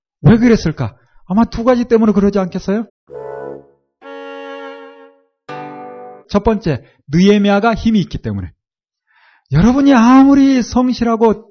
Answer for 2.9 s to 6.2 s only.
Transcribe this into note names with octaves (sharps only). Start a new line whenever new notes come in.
C#2 A4 B4
C#4 A#4
B2 D3 G3 B3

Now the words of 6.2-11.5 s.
첫 번째, 느에미아가 힘이 있기 때문에. 여러분이 아무리 성실하고